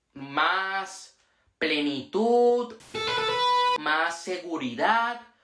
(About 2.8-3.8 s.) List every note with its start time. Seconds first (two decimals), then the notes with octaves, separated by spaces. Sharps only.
2.95 A4
3.07 B4
3.18 A4
3.29 B4